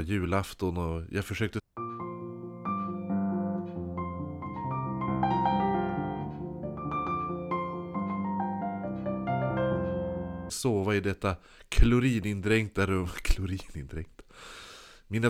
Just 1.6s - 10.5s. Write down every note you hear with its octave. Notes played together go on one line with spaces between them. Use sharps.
A#2 D6
F3 C6
A#2
F3
G2 D6
F3
G2
F3
F3
F2
F2 C6
D3
C2 C6
A#5
C3
D6
C2
C6
C2
G5
F3 A#5
G5
G2
G4
F3 F4
G4
D3
D2
F3
D2 D5
D6
D3
D6
F2 D6
F3
F3 C6
F3
G2 C6
C6
G2
A#5
F3 G5
G2 F5
C2 D5
C2 D5
C3 F5
D5
C2
C5
F2
F3
F2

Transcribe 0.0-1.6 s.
julafton och jag försökte